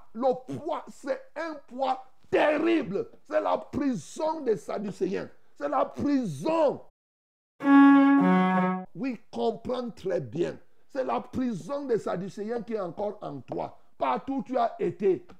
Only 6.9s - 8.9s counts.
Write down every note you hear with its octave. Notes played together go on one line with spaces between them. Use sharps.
C#4
F#3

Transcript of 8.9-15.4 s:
Oui, comprends très bien. C'est la prison des Sadducéens qui est encore en toi. Partout où tu as été.